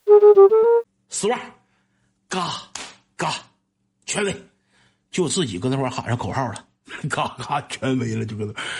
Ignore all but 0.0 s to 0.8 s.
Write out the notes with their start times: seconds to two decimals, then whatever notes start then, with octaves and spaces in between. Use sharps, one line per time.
0.08 G#4
0.21 G#4
0.36 G4
0.50 A4
0.64 A#4